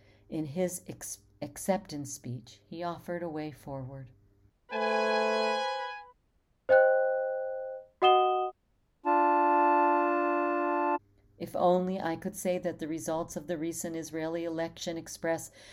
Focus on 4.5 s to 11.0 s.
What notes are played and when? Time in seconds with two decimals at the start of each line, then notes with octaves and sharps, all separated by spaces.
4.73 A3 B4 C5 G#5
6.69 C5 D#5 G5 F#6
8.02 F#4 D#5 F#5 D#6 E7 G7
9.06 D4 F4 A5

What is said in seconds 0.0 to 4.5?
In his ex- except in speech, he offered a way forward.